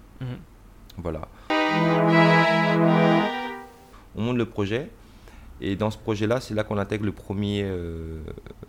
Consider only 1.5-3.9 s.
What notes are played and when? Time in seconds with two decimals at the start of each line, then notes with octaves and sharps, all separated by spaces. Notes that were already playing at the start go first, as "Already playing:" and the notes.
Already playing: D#4 G4 B4
1.70 E3 G#3
2.08 E4 A#4 E5 G#5
2.46 E3 G#3
2.84 B3 G4 A#4